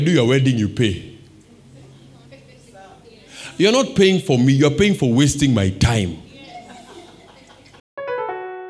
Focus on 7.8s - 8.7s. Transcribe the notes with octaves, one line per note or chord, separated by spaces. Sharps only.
C#5
B4
A4
F#4